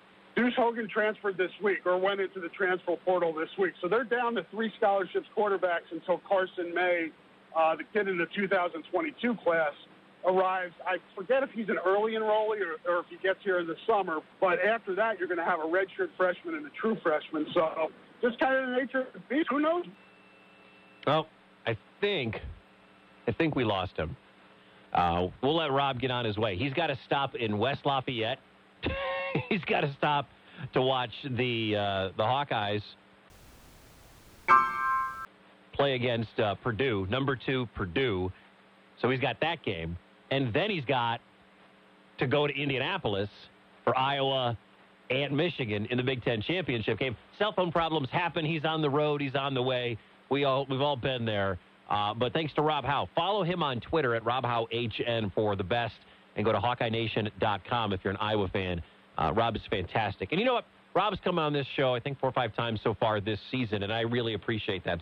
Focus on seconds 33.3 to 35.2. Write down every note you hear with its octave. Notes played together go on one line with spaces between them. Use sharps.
C6 D6 E6 G6 C#7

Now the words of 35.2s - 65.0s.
play against uh, Purdue, number two Purdue. So he's got that game, and then he's got to go to Indianapolis for Iowa and Michigan in the Big Ten championship game. Cell phone problems happen. He's on the road. He's on the way. We all we've all been there. Uh, but thanks to Rob Howe. Follow him on Twitter at Rob Howe HN for the best, and go to HawkeyeNation.com if you're an Iowa fan. Uh, Rob is fantastic, and you know what? Rob's come on this show, I think, four or five times so far this season, and I really appreciate that.